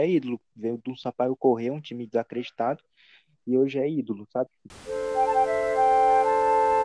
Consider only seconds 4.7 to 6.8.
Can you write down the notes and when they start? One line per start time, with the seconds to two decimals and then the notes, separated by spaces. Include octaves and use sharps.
4.83 D4 A4 C5
5.14 G5
5.25 A5
5.34 G5
5.44 E5
5.76 G5
6.22 A5